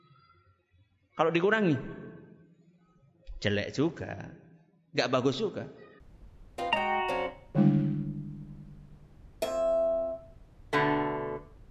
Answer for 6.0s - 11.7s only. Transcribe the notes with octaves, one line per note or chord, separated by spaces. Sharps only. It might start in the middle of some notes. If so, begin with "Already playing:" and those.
C4 D#4 F4 B4 F5
G#3 D4 F#4 G5 A#5
F2 C#4 D4 C5
D3 D#3 G3 G#3 D4 E4
F2 E5
B2 D3 A3